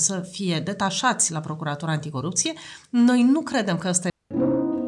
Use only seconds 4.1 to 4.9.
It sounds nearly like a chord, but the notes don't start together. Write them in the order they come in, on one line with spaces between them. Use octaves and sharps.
C#4 E4 B3 C5 D#4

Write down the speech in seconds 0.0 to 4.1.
să fie detașați la Procuratura Anticorupție, noi nu credem că ăsta